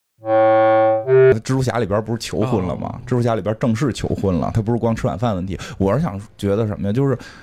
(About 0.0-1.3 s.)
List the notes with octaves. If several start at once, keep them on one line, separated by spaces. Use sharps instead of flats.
A2
C3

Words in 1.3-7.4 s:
蜘蛛侠里边不是求婚了吗？蜘蛛侠里边正式求婚了，他不是光吃晚饭问题。我是想觉得什么呀？就是